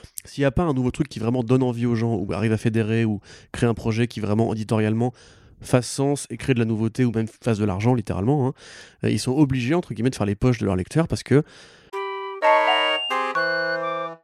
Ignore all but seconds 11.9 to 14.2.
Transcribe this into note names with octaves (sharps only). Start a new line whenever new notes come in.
G4 B5
D#4 A#4 C#5 D#5 A5 B5 C#6 C7
E5 F#5 F7
C4 G4 G#4 C6
E3 C5 C#6 F#6
D6